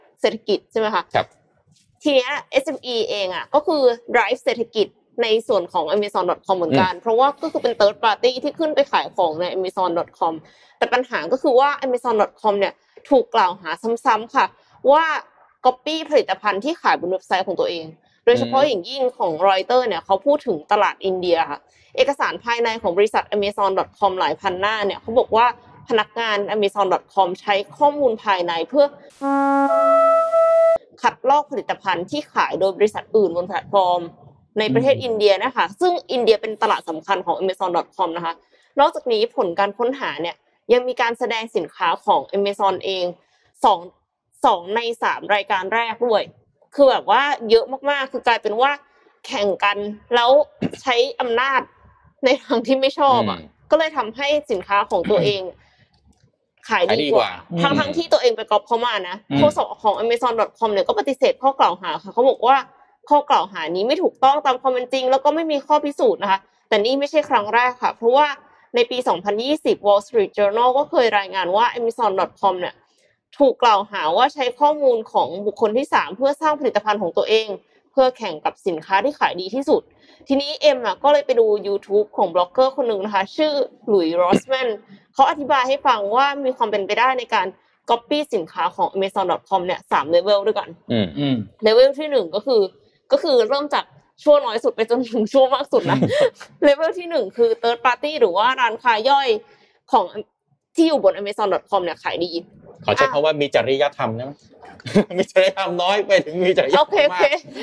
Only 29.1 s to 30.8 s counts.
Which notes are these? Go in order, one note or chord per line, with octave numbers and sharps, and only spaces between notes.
C#4
E5
E5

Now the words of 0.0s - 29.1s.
เศรษฐกิจใช่ไหมคะครับทีเนี้ย SME เองอะก็คือ drive เศรษฐกิจ ในส่วนของ amazon.com เหมือนกัน เพราะว่าก็คือเป็น third party ที่ขึ้นไปขายของใน amazon.com แต่ปัญหาก็คือว่า amazon.com เนี่ย ถูกกล่าวหาซ้ำๆค่ะว่า copy ผลิตภัณฑ์ที่ขายบนเว็บไซต์ของตัวเองโดยเฉพาะอย่างยิ่งของรอยเตอร์เนี่ยเขาพูดถึงตลาดอินเดียค่ะ เอกสารภายในของบริษัท Amazon.com หลายพันหน้าเนี่ยเขาบอกว่า พนักงาน Amazon.com ใช้ข้อมูลภายในเพื่อ